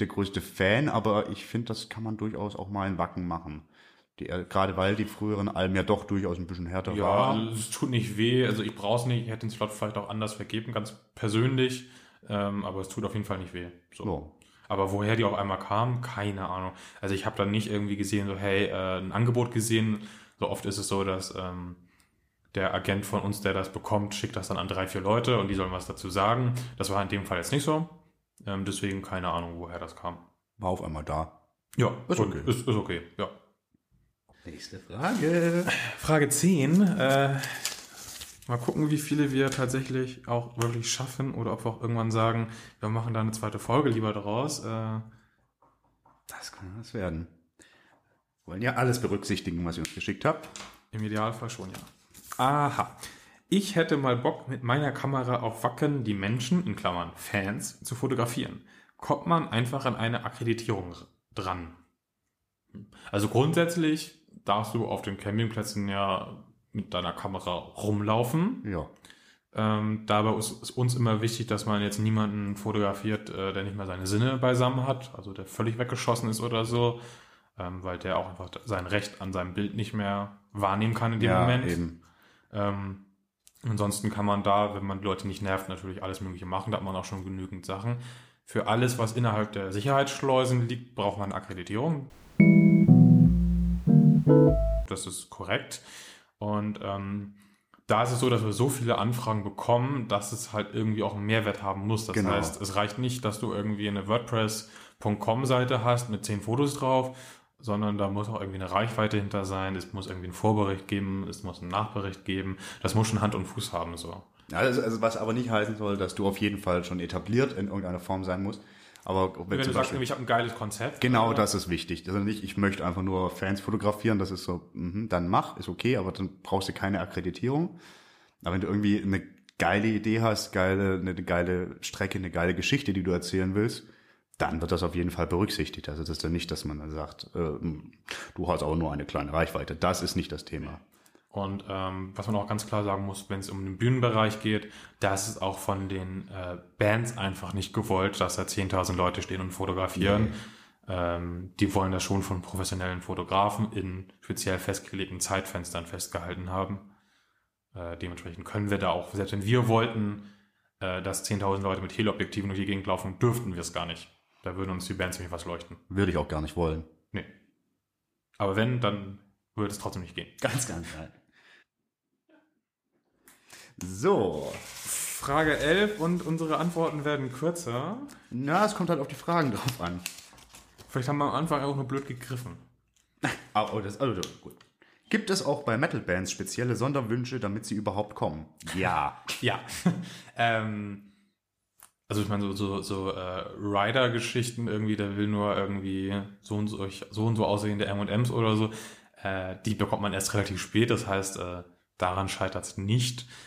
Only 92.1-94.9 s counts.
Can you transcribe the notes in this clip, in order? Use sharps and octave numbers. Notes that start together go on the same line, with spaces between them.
E3 G3 G#3 E4 C#7
A#2 D#3 E3 F#3 B3
B1 F3
D3 D#3 G3 A#3
D3 C4 D#4 E4 A4 B4
G#1 E5